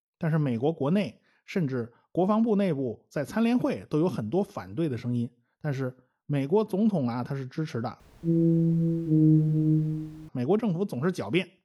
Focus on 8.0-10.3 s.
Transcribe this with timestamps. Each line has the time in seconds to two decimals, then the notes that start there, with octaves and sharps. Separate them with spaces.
8.24 E3
9.08 D#3
9.49 D#3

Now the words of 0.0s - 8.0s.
但是美国国内甚至。国防部内部在参联会都有很多反对的声音，但是美国总统啊他是支持的。